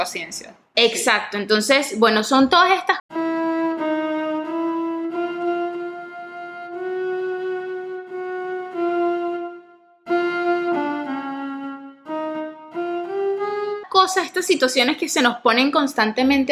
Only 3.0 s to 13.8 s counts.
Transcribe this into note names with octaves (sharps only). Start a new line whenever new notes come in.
E4
D#4
E4
F4
F4
F4
F#4
F#4
F4
F4
D4
C#4
D#4
F4
G4
G#4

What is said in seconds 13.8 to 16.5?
cosas, estas situaciones que se nos ponen constantemente